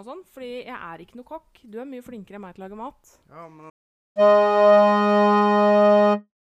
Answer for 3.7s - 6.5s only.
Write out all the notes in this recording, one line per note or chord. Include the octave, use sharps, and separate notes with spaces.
G#3 D#5